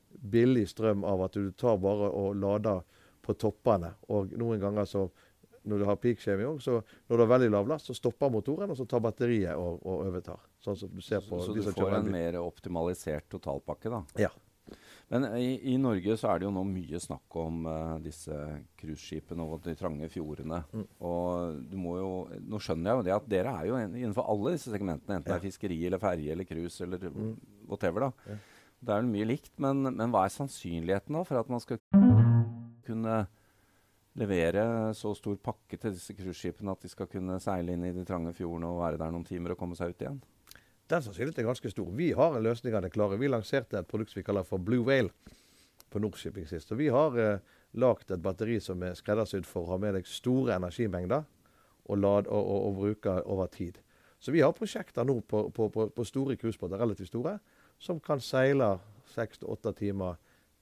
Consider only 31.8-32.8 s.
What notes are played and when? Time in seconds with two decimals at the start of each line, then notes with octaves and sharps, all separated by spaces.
31.94 G3
32.01 B3
32.09 G#2
32.17 A#2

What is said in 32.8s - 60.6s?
kunne levere så stor pakke til disse cruiseskipene at de skal kunne seile inn i de trange fjordene og være der noen timer og komme seg ut igjen? Den sannsynligheten er ganske stor. Vi har løsningene klare. Vi lanserte et produkt vi kaller for Blue Whale på Nordshipping sist. Og vi har eh, lagd et batteri som er skreddersydd for å ha med deg store energimengder og, lad, og, og, og bruke over tid. Så vi har prosjekter nå på, på, på, på store cruisebåter, relativt store, som kan seile seks til åtte timer